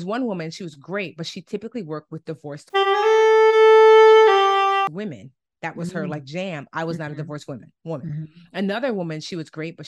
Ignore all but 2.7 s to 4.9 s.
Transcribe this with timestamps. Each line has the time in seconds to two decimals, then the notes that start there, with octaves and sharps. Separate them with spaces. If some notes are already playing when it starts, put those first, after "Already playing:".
2.74 G4
2.85 G4
2.94 G#4
3.03 A4
3.51 A4
4.28 G4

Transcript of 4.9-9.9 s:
women that was mm-hmm. her like jam i was mm-hmm. not a mm-hmm. divorced woman woman mm-hmm. another woman she was great but